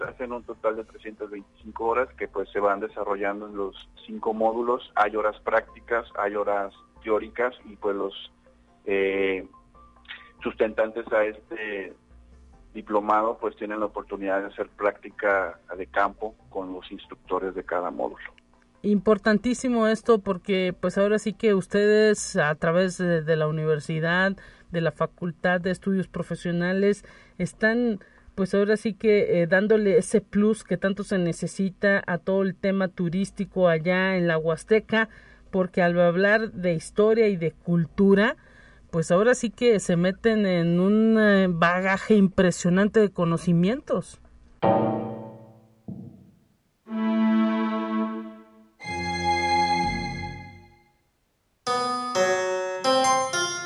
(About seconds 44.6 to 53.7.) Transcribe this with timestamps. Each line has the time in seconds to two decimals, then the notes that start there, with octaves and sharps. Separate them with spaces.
44.62 B1 A2 A#4 G5
46.90 A3 E4
48.83 F2 G#5 C7
49.83 F#1
51.67 B3
52.15 F#3
52.84 C4
53.04 C6
53.33 F4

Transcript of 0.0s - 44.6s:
hacen un total de 325 horas que pues se van desarrollando en los cinco módulos. Hay horas prácticas, hay horas teóricas y pues los eh, sustentantes a este diplomado pues tienen la oportunidad de hacer práctica de campo con los instructores de cada módulo. Importantísimo esto porque pues ahora sí que ustedes a través de, de la universidad, de la Facultad de Estudios Profesionales, están pues ahora sí que eh, dándole ese plus que tanto se necesita a todo el tema turístico allá en la Huasteca, porque al hablar de historia y de cultura, pues ahora sí que se meten en un eh, bagaje impresionante de conocimientos.